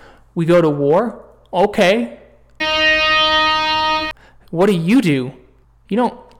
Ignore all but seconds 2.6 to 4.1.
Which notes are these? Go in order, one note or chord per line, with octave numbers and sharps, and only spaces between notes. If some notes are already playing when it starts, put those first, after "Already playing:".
Already playing: D#4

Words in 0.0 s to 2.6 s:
we go to war? Okay.